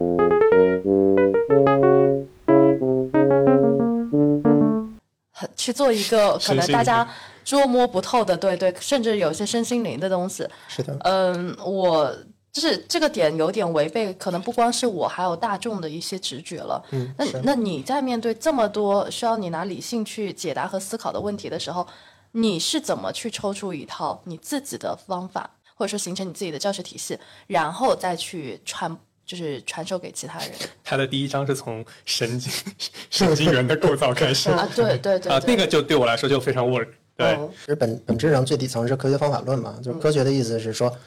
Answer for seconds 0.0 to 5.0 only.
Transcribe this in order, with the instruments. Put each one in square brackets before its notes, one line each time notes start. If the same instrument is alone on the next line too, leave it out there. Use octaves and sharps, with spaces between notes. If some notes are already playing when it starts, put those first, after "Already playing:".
Already playing: [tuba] F2
[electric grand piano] G#4
G#4
A4
[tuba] F#2 [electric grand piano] A#4
[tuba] G2
[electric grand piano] B4
A#4
[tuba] C#3 [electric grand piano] A4
[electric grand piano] G#4
F#4
[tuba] C#3 [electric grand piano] E4
[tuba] C3
[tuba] C#3 [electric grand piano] D#4
[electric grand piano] C#4
C4
A#3
A#3
[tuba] D3
[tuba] D3 [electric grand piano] A#3
[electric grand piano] A3